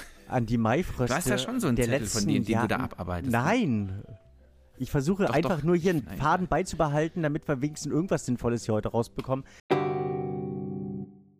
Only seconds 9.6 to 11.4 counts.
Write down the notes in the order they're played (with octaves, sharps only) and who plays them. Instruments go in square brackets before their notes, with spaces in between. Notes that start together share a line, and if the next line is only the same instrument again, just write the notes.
[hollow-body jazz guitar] C2 G2 D3 F#4 G4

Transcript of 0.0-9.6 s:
an die Maifröste. Du hast ja schon so einen Zettel von denen, den du da abarbeitest. Ne? Nein, ich versuche doch, einfach doch. nur hier einen Faden beizubehalten, damit wir wenigstens irgendwas Sinnvolles hier heute rausbekommen.